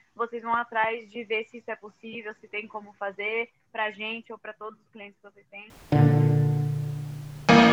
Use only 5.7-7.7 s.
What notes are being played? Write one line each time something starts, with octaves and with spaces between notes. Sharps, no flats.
A#2 D3
A1 A#3